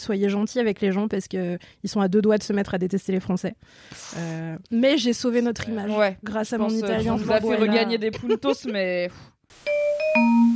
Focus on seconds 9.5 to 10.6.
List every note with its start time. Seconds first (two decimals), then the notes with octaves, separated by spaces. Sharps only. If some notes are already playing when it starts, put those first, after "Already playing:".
9.67 D5
10.00 D#5
10.15 A#3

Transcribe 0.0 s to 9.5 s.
Soyez gentils avec les gens parce que ils sont à deux doigts de se mettre à détester les Français. Euh, mais j'ai sauvé notre image Ouais, grâce à mon pense, euh, italien. On vous a fait regagner des puntos, mais.